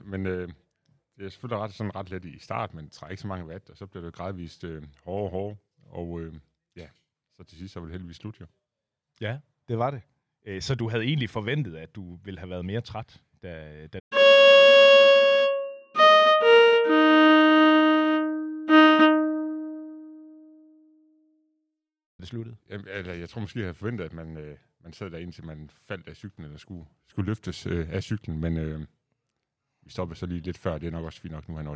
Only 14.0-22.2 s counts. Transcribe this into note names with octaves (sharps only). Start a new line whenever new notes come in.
C#5
D#5
A#4
D#4
D#4